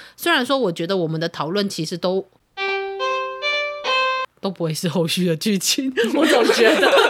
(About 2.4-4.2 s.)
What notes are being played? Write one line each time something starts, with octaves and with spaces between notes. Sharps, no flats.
G4
C5
D5
C5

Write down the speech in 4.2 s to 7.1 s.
都不会是后续的剧情， 我总觉得，